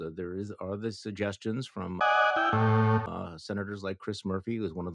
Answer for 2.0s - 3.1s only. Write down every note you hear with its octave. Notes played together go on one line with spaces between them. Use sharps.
D5 D#5 F#5 G#5
E4 G5
A2